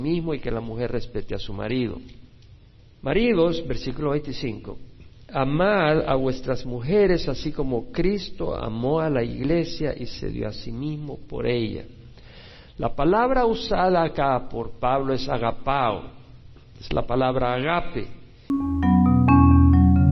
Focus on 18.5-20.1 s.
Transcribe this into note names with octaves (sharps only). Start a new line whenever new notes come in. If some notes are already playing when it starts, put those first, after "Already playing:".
Already playing: C#4
E2
F#3 B3
B2
E2 C#4
E2
F#3
C#3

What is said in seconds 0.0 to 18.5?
mismo y que la mujer respete a su marido. Maridos, versículo 25, Amad a vuestras mujeres así como Cristo amó a la iglesia y se dio a sí mismo por ella. La palabra usada acá por Pablo es agapao, es la palabra agape,